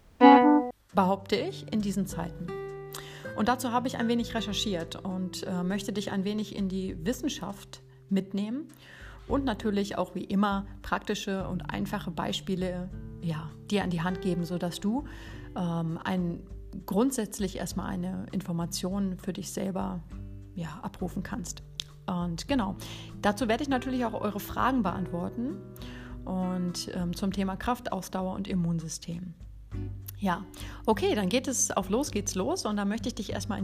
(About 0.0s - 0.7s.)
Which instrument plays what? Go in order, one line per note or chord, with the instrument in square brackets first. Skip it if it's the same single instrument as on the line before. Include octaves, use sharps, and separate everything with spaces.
[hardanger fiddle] B3 [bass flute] C#4
[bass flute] D4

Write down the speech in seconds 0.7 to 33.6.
behaupte ich, in diesen Zeiten. Und dazu habe ich ein wenig recherchiert und äh, möchte dich ein wenig in die Wissenschaft mitnehmen und natürlich auch wie immer praktische und einfache Beispiele ja, dir an die Hand geben, sodass du ähm, ein, grundsätzlich erstmal eine Information für dich selber ja, abrufen kannst. Und genau, dazu werde ich natürlich auch eure Fragen beantworten und ähm, zum Thema Kraft, Ausdauer und Immunsystem. Ja, okay, dann geht es auf los geht's los und da möchte ich dich erstmal in